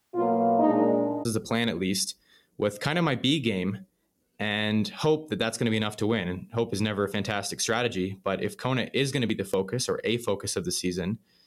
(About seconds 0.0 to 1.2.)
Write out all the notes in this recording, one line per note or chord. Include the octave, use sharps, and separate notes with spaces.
B2 F#3 A#3 F4
A#2 G#3 D4 D#4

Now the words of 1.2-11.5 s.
is the plan, at least, with kind of my B game and hope that that's going to be enough to win. And hope is never a fantastic strategy, but if Kona is going to be the focus or a focus of the season,